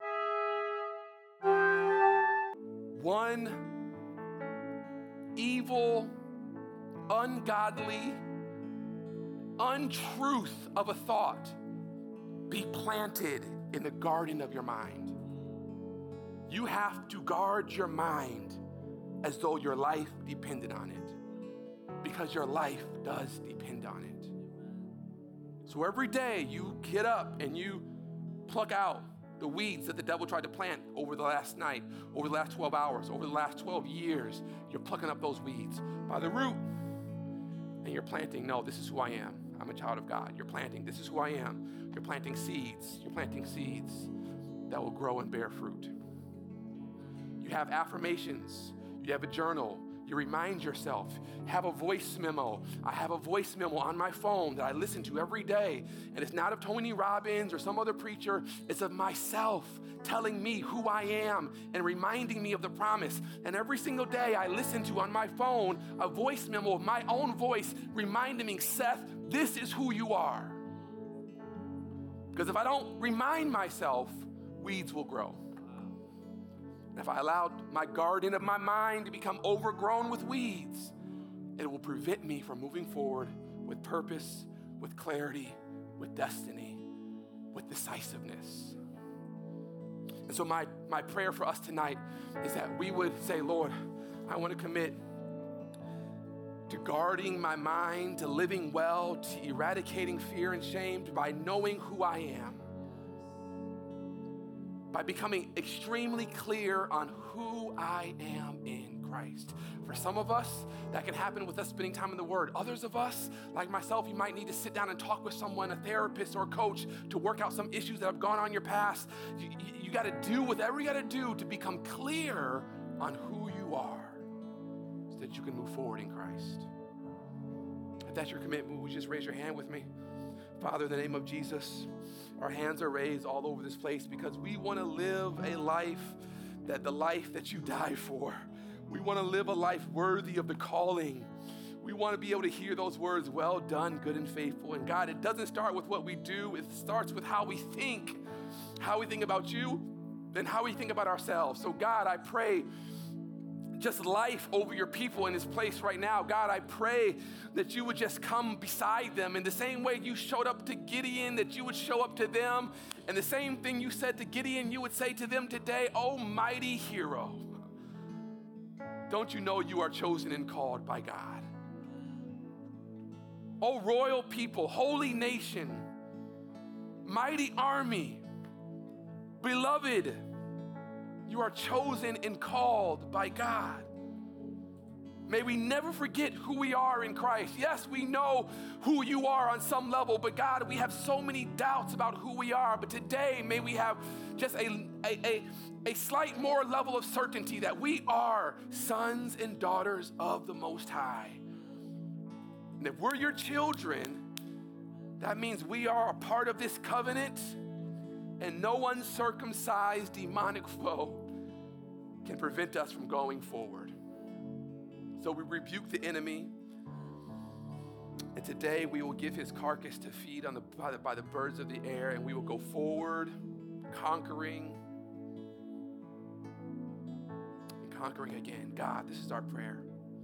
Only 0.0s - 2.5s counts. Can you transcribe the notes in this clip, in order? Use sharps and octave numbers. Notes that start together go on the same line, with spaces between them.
G#4 E5
F3 G4 G5
A5